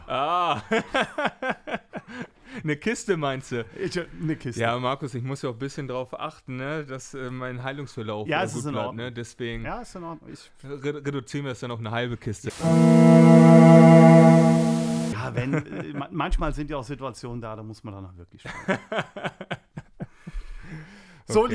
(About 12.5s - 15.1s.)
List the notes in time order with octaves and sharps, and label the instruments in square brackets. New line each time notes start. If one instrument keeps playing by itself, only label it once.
[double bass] E3 A#3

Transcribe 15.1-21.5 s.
Ja, wenn, äh, manchmal sind ja auch Situationen da, da muss man dann auch wirklich So, okay.